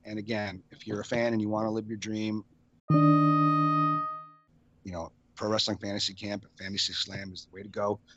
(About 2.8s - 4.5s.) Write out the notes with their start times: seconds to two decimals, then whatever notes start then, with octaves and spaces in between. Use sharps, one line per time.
2.90 D#3 D4 D#5